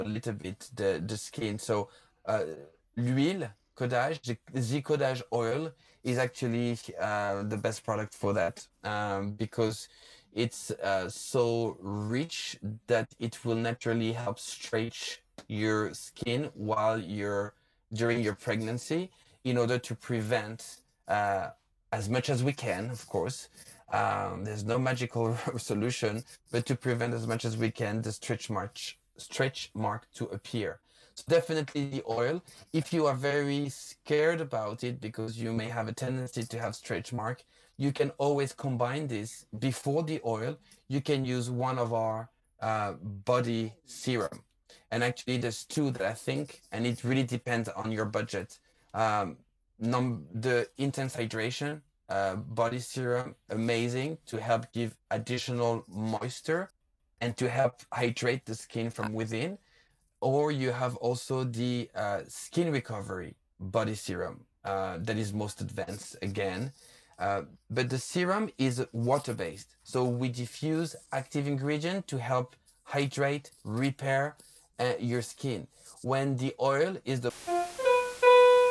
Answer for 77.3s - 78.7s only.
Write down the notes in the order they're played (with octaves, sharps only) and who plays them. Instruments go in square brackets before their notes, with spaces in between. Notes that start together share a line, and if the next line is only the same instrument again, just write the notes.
[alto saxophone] F4
C5
B4
B4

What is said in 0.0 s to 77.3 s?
a little bit the the skin. So uh, l'huile codage, the, the codage oil is actually uh, the best product for that um, because it's uh, so rich that it will naturally help stretch your skin while you're during your pregnancy in order to prevent uh, as much as we can of course um, there's no magical solution but to prevent as much as we can the stretch mark stretch mark to appear. So definitely the oil. If you are very scared about it because you may have a tendency to have stretch mark you can always combine this before the oil. You can use one of our uh, body serum. And actually, there's two that I think, and it really depends on your budget. Um, num- the intense hydration uh, body serum, amazing to help give additional moisture and to help hydrate the skin from within. Or you have also the uh, skin recovery body serum uh, that is most advanced again. Uh, but the serum is water based. So we diffuse active ingredient to help hydrate, repair, uh, your skin. When the oil is the